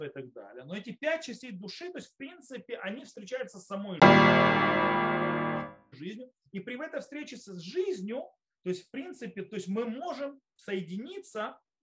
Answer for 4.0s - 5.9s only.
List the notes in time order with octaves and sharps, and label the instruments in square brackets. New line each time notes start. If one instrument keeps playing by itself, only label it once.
[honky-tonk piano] G#1 A#2 G3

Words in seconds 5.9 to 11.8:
жизнью, и при этой встрече с жизнью, то есть в принципе, то есть мы можем соединиться